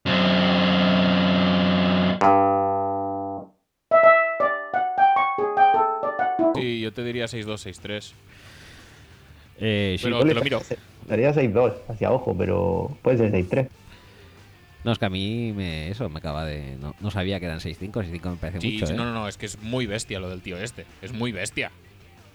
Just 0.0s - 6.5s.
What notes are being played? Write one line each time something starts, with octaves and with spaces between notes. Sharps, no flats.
F#2 C4
G2
E5
E5
D5
F#5
G5
C#6
G#4
G5
A4
D5
F#5
E4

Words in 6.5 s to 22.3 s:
Sí, yo te diría 6-2, 6-3. Eh, sí. Pero- te lo miro. Daría 6'2 hacia ojo, pero puede ser 6'3. No, es que a mí me, eso me acaba de. No, no sabía que eran 6'5, 6'5 me parece Sí, mucho. sí, ¿eh? no, no, no, es que es muy bestia lo del tío este. Es muy bestia.